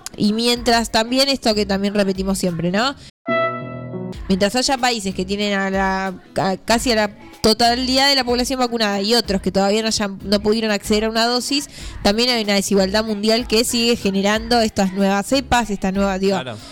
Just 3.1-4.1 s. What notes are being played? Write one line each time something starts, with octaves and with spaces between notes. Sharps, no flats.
B2 E5
E1
F#3